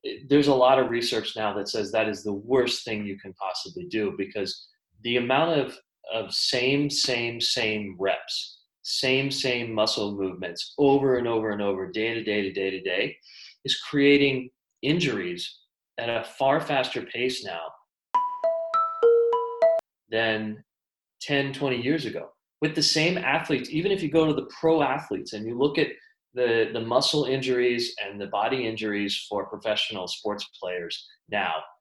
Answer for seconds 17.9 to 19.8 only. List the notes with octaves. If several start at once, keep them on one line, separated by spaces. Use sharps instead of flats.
B5
E5
E6
A#4
B5
E5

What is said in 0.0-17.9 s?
There's a lot of research now that says that is the worst thing you can possibly do because the amount of, of same, same, same reps same same muscle movements over and over and over day to day to day to day is creating injuries at a far faster pace now